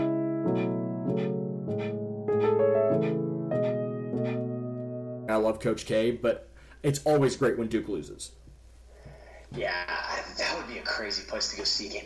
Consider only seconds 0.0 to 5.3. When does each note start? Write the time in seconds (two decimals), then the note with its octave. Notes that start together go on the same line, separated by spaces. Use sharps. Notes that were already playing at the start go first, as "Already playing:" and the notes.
Already playing: C#3 G#3 E4
0.44 B2 F#3 A3
1.05 C#3 F#3 A3
1.67 A2 G#3
2.28 A2 G#3 G#4
2.44 A4
2.59 C#5
2.75 E5
2.90 C#3 E3 A3
3.51 B2 G#3 D#5
4.13 B2 A3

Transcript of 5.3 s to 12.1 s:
I love Coach K, but it's always great when Duke loses. Yeah, that would be a crazy place to go see a game.